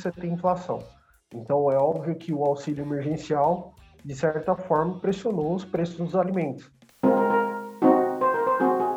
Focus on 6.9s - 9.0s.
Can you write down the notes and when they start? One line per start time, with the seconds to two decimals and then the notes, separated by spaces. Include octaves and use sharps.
7.03 G#3 C4 F4 A#4
7.17 A#4
7.30 A#4
7.82 C4 D#4 F#4
8.21 C5
8.34 A#4
8.47 C5
8.60 C4 F#4 G#4
8.80 G#4